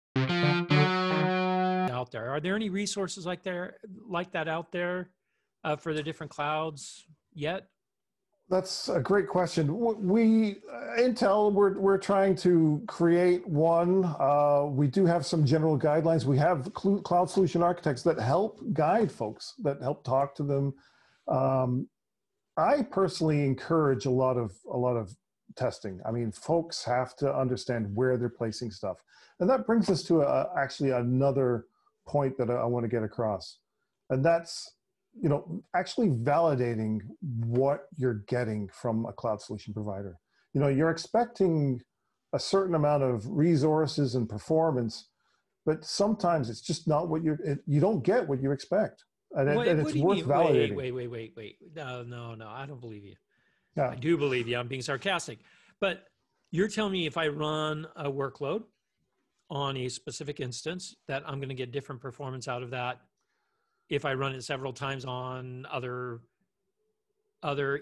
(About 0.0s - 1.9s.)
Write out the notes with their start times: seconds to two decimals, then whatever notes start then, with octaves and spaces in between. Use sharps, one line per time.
0.16 C3
0.29 F3
0.43 D3
0.70 D3 F#3
1.11 D#3